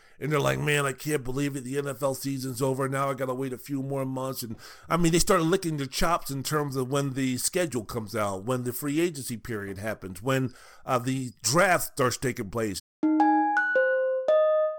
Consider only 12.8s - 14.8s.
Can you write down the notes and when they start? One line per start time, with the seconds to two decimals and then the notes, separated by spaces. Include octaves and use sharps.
13.03 D#4
13.20 G#5
13.57 F#6
13.76 C5
14.28 D#5